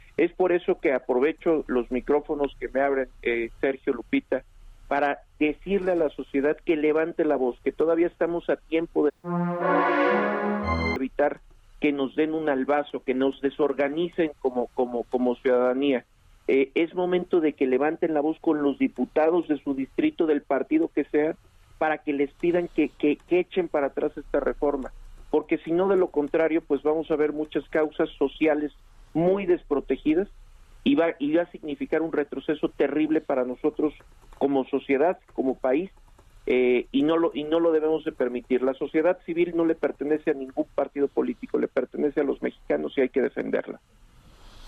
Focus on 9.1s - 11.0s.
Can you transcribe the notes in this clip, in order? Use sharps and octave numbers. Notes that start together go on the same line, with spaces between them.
F3
D4 F4 F#4 B4 C#5
G#3
E2 C6 C7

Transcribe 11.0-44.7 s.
evitar que nos den un albazo, que nos desorganicen como, como, como ciudadanía. Eh, es momento de que levanten la voz con los diputados de su distrito, del partido que sea, para que les pidan que, que, que echen para atrás esta reforma, porque si no, de lo contrario, pues vamos a ver muchas causas sociales muy desprotegidas y va, y va a significar un retroceso terrible para nosotros como sociedad, como país, eh, y no lo y no lo debemos de permitir. La sociedad civil no le pertenece a ningún partido político, le pertenece a los mexicanos y hay que defenderla.